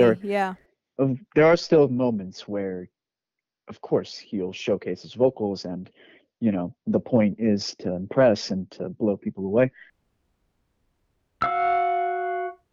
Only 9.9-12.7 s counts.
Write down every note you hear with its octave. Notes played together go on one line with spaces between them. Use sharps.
F#4 F5 E6